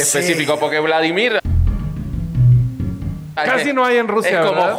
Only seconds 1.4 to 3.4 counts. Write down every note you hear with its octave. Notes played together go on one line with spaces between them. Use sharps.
E1
G#3
D#3
C#2
E3
B2
C4
F#2
D#3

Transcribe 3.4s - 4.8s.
Casi no hay en Rusia, Es como ¿verdad?